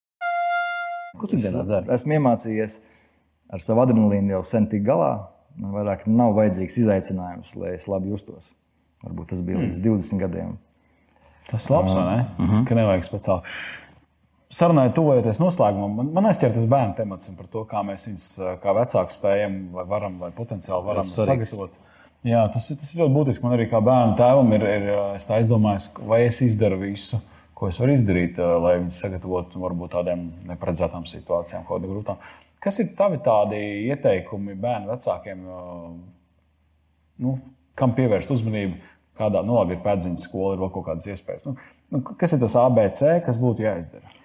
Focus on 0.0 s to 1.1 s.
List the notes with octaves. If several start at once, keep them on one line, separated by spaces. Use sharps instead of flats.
F5